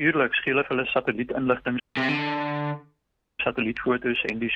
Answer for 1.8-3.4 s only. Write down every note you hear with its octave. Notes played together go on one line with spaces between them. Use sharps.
C3
D3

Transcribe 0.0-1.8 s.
uurliks gee hulle hulle satellietinligting,